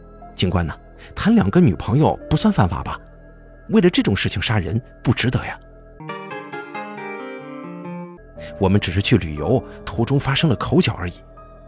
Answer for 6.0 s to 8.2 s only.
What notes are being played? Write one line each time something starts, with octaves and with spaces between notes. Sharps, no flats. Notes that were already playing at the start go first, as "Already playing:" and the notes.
Already playing: D#3
G3 A#4 D5
D3 G#4 C5
D3 F4 G#4
G#3 G#4 C5
D3 G4 A#4
C4
D3
F3
F3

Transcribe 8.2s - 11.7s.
我们只是去旅游，途中发生了口角而已。